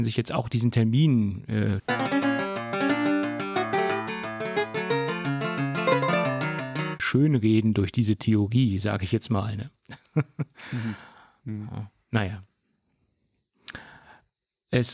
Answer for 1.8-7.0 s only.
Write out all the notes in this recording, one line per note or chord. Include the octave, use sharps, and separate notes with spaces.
A#2 B3
C4
G3
C#4
A#2 C#4
G3
A#2
G3
C#4
A#2 D4
G3
A#2
G3
A2 F#4
F#3 A3 G4
A2
F#3 A3
A2
F#3 A3
A2 G#4
F#3 A3 A4
C#3 A#4
F3 A3
C#3
F3 A3
C#3
F3 A3
C5
C#3 B4
C5
F3 A3 D5
C3
D#3 F#3
C3
D#3 F#3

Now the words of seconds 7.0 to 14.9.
schönreden durch diese Theorie, sage ich jetzt mal. Ne? mhm. Mhm. Naja. Es,